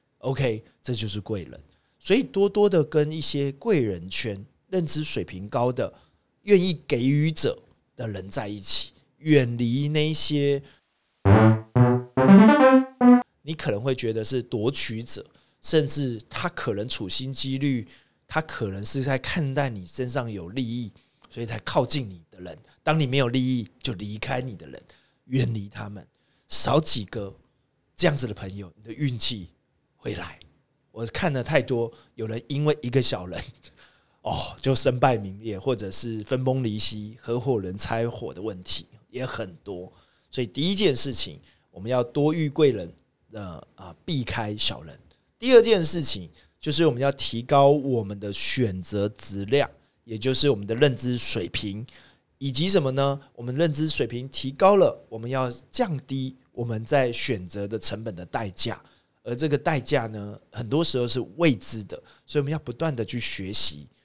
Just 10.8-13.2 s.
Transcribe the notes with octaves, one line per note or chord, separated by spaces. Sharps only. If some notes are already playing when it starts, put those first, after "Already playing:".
G2
A2
B2
C3
G3
A3
D4
C4
B3